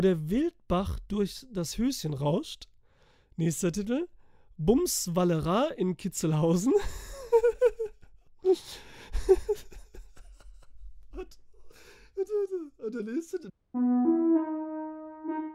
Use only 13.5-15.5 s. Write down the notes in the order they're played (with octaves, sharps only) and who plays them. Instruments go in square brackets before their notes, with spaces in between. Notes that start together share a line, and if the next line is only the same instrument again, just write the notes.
[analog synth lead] B3
E4
D#4
D#4